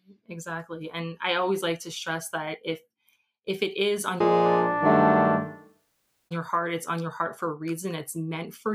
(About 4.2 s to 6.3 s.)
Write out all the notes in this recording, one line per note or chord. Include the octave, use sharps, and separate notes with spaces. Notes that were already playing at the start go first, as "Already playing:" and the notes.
Already playing: A#2 F3 G#3
D4
G2 D#3 F#3 A3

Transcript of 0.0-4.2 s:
Exactly. And I always like to stress that if if it is on